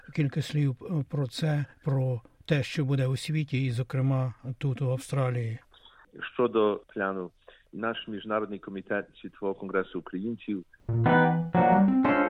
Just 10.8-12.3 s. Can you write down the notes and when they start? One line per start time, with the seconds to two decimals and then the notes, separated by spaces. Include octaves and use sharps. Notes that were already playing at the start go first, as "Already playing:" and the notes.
10.89 A#2
11.06 E3 B3 D#4 G4 B4
11.54 F3 F#3 A#3 D4 F#4
11.72 G3
11.88 C4
12.04 G#3 C#4 D4 F4 A4 C5